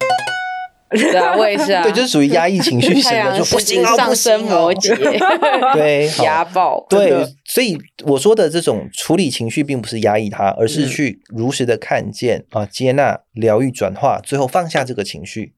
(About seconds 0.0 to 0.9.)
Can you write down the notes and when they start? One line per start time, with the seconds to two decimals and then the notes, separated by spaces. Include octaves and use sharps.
0.01 C5
0.10 F#5
0.18 G#5
0.27 F#5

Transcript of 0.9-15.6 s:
对啊，我也是啊。对，就是属于压抑情绪型太的，阳就不狮行啊，子上不行哦升摩羯，对， 好压爆。对，所以我说的这种处理情绪，并不是压抑它，而是嗯去如实的看见啊、接纳、疗愈、转化，最后放下这个情绪。